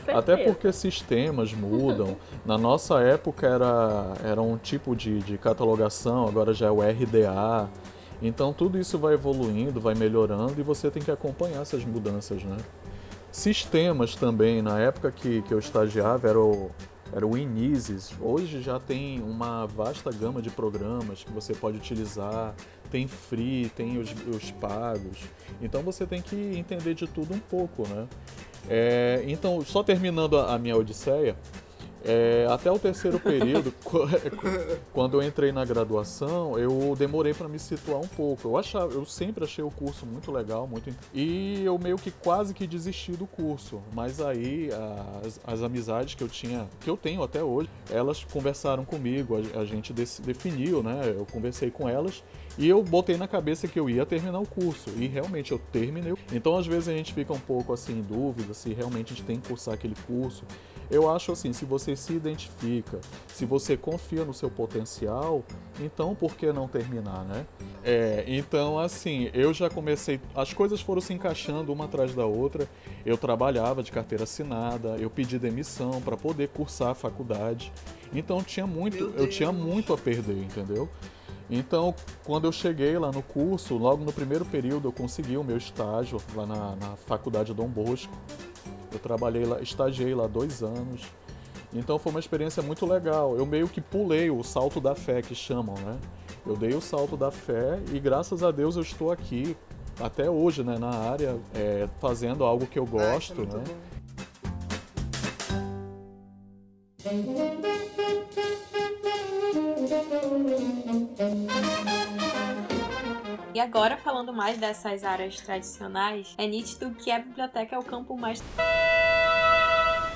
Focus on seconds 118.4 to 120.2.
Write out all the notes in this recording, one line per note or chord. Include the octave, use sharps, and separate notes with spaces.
B4 E5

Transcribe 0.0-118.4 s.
Até porque sistemas mudam. Na nossa época era, era um tipo de, de catalogação, agora já é o RDA. Então tudo isso vai evoluindo, vai melhorando e você tem que acompanhar essas mudanças, né? Sistemas também, na época que, que eu estagiava era o, era o. Hoje já tem uma vasta gama de programas que você pode utilizar, tem free, tem os, os pagos. Então você tem que entender de tudo um pouco, né? É, então, só terminando a, a minha odisseia, é, até o terceiro período, quando eu entrei na graduação, eu demorei para me situar um pouco. Eu achava, eu sempre achei o curso muito legal, muito e eu meio que quase que desisti do curso. Mas aí as, as amizades que eu tinha, que eu tenho até hoje, elas conversaram comigo, a, a gente definiu, né? Eu conversei com elas e eu botei na cabeça que eu ia terminar o curso. E realmente eu terminei. Então às vezes a gente fica um pouco assim em dúvida se realmente a gente tem que cursar aquele curso. Eu acho assim, se você se identifica, se você confia no seu potencial, então por que não terminar, né? É, então assim, eu já comecei, as coisas foram se encaixando uma atrás da outra. Eu trabalhava de carteira assinada, eu pedi demissão para poder cursar a faculdade. Então tinha muito, eu tinha muito a perder, entendeu? Então, quando eu cheguei lá no curso, logo no primeiro período eu consegui o meu estágio lá na, na faculdade Dom Bosco. Eu trabalhei lá, estagiei lá dois anos. Então foi uma experiência muito legal. Eu meio que pulei o salto da fé que chamam, né? Eu dei o salto da fé e graças a Deus eu estou aqui até hoje, né, na área, é, fazendo algo que eu gosto, Ai, né? E agora, falando mais dessas áreas tradicionais, é nítido que a biblioteca é o campo mais